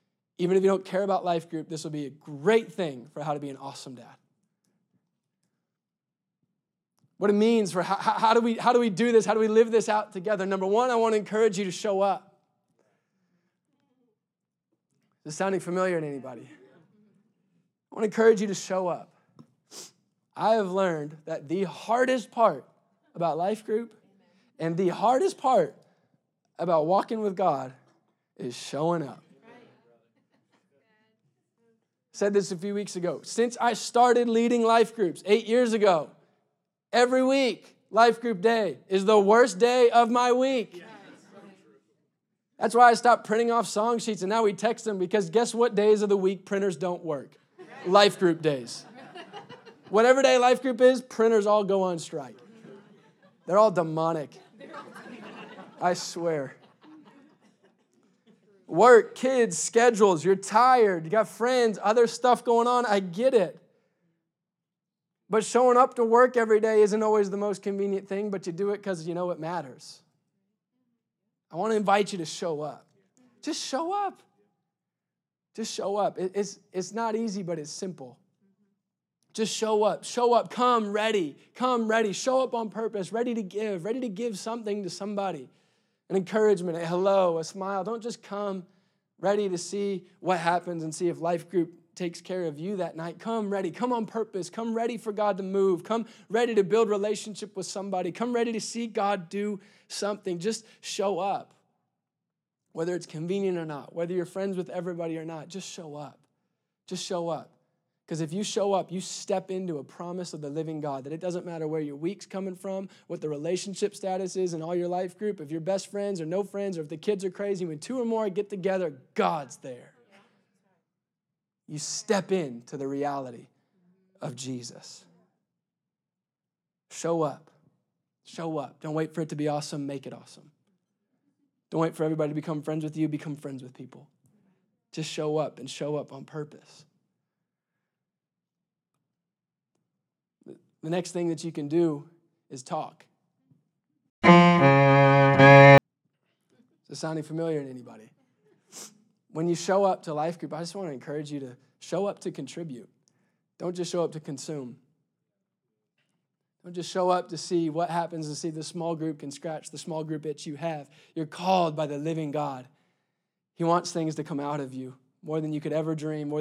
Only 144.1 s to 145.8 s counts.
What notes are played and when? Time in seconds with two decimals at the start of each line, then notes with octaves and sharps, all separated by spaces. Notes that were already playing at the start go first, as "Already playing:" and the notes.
144.24 F3
144.60 C#3
145.36 C#3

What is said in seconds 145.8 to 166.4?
Is this sounding familiar to anybody? When you show up to life group, I just want to encourage you to show up to contribute. Don't just show up to consume. Don't just show up to see what happens and see the small group can scratch the small group itch you have. You're called by the living God. He wants things to come out of you more than you could ever dream, more